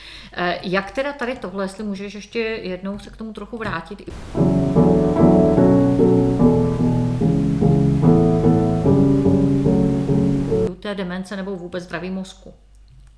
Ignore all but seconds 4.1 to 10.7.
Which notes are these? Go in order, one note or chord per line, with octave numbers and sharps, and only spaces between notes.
E2 C#3 F#3 B3 E4
E2 D3 F#3 A3 E4
E2 D3 F#3 A3 E4
B2 F#3 C#4 F#4 A4
B2 F#3 C#4 F#4 A4
E2 B2 A3
E2 B2 A3
C#2 C#3 E3
C#2 C#3 E3
A2 E3 B3 E4 A4
A2 E3 B3 E4 A4
F#2 C#3 G3
F#2 C#3 G3
D2 C#3 F#3 A3
D2 C#3 F#3 A3
A2 F#3 A3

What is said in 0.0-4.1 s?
Eh, jak teda tady tohle, jestli můžeš ještě jednou se k tomu trochu vrátit i